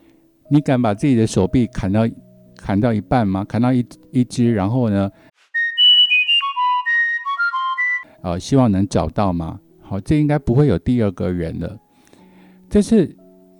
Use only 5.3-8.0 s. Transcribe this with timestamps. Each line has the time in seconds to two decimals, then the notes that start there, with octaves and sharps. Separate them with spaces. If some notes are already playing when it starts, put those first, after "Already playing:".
5.54 A#6
5.77 F#7
6.10 D#7
6.28 F7
6.42 C#6
6.56 B5
6.86 A#6
7.25 C#6
7.38 F6
7.53 C6
7.78 B6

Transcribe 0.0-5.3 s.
你敢把自己的手臂砍到砍到一半吗？砍到一一只，然后呢？